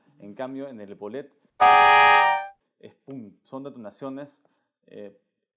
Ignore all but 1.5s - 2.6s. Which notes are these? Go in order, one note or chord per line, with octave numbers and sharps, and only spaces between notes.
G#4 D5 F#5 G5 A#5